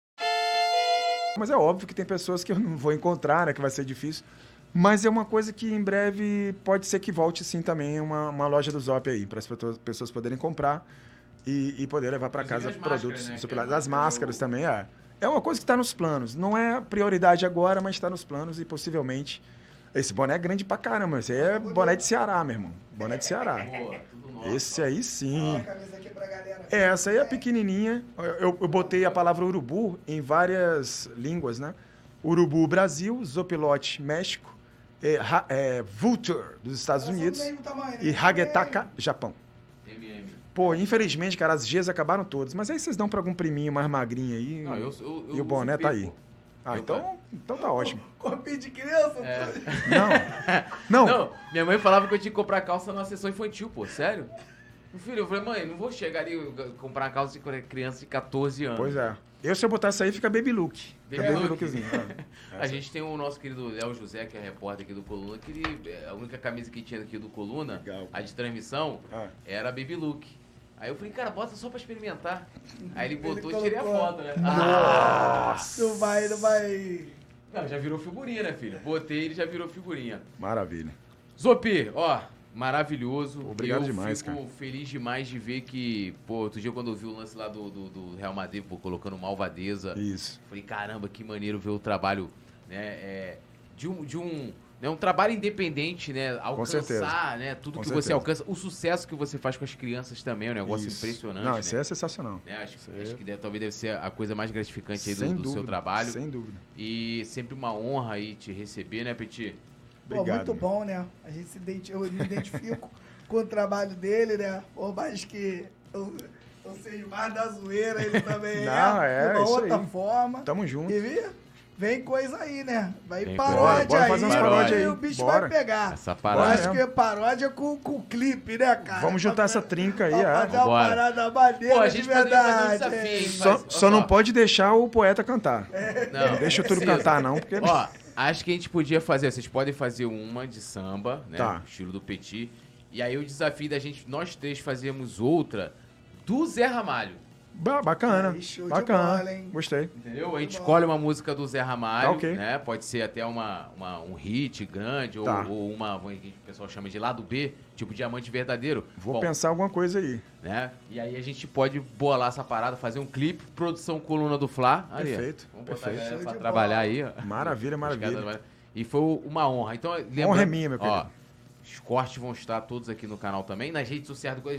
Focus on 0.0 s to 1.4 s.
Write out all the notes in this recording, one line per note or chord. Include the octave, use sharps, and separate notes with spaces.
A4 F5
B4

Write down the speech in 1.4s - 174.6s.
Mas é óbvio que tem pessoas que eu não vou encontrar, né? Que vai ser difícil. Mas é uma coisa que em breve pode ser que volte sim também uma, uma loja do Zop aí, para as pessoas poderem comprar e, e poder levar para casa produtos. né, suplementares. é- As máscaras também, é. É uma coisa que está nos planos. Não é prioridade agora, mas está nos planos e possivelmente. Esse boné é grande pra caramba. Esse aí é boné de Ceará, meu irmão. Boné de Ceará. Boa, tudo nosso. Esse aí sim. Pra galera. É, essa aí é pequenininha. Eu, eu botei a palavra urubu em várias línguas, né? Urubu, Brasil. Zopilote, México. É, ha- é, Vulture, dos Estados Elas são Unidos. tamanho, né? E Hagetaka, Japão. MM. Pô, infelizmente, cara, as Gs acabaram todas. Mas aí vocês dão pra algum priminho mais magrinho aí. Não, eu, eu, eu e o boné tá aí. Ah, Eu então, então tá ótimo. Corpinho de criança? É. Não, não, Não, minha mãe falava que eu tinha que comprar calça numa sessão infantil, pô, sério? Filho, eu falei, mãe, não vou chegar ali e comprar uma calça de criança de 14 anos. Pois é. Eu, se eu botar isso aí, fica Baby Look. Fica Baby Baby Look. Lookzinho. é. A gente tem o nosso querido Léo José, que é repórter aqui do Coluna, que ele, é, a única camisa que tinha aqui do Coluna, Legal. a de transmissão, Ah. era Baby Look. Aí eu falei, cara, bota só pra experimentar. Aí ele botou e tirei a foto, né? Ah! Não vai, não vai. Não, já virou figurinha, né, filho? Botei, ele já virou figurinha. Maravilha. Zopi, ó, maravilhoso. Obrigado eu demais, fico cara. feliz demais de ver que, pô, outro dia quando eu vi o lance lá do, do, do Real Madrid, pô, colocando Malvadeza, Isso. falei, caramba, que maneiro ver o trabalho, né, é, de um, de um, né, um trabalho independente, né, alcançar, né, tudo Com que você certeza. alcança, o sucesso que você faz com as crianças também, é um negócio Isso. impressionante, Não, né? isso é sensacional. Né, acho, Isso acho é- que deve- talvez deve ser a coisa mais gratificante aí do, do seu trabalho. Sem dúvida. E sempre uma honra aí te receber, né, Petit? Pô, Obrigado. muito bom, né? A gente se identi- eu me identifico com o trabalho dele, né? Por mais que eu, eu seja mais da zoeira, ele também Não, é. é, de uma isso outra aí. forma. Tamo junto. E vi? Vem coisa aí, né? Vai Vem paródia. Bora aí. fazer uns paródia e aí. o bicho Bora. vai pegar. Essa Eu parada. acho que é paródia com, com clipe, né, cara? Vamos juntar Pra- essa trinca aí, pra é. fazer uma parada maneira Pô, a de poderia fazer um verdade. desafio, hein? Só, Faz- só ó, não ó. pode deixar o poeta cantar. Não, Não deixa o precisa. cantar, não, porque... Ó, acho que a gente podia fazer. Vocês podem fazer uma de samba, né? Tá. Estilo do Petit. E aí o desafio da gente, nós três, fazermos outra do Zé Ramalho. Ba- bacana, de bacana. bola, hein? Gostei. Entendeu? A gente escolhe uma música do Zé Ramalho, Tá ok. né? Pode ser até uma, uma- um hit grande ou, Tá. ou uma, o pessoal chama de lado B, tipo Diamante Verdadeiro. Vou Bom, pensar alguma coisa aí. né? E aí a gente pode bolar essa parada, fazer um clipe, produção coluna do Fla. Aí, ó. Perfeito, Vamos botar perfeito. a galera pra de trabalhar bola. aí, ó. Maravilha, maravilha. E foi uma honra. Então, lembra, Honra é minha, meu Ó, querido. os cortes vão estar todos aqui no canal também. Nas redes sociais do Coisa.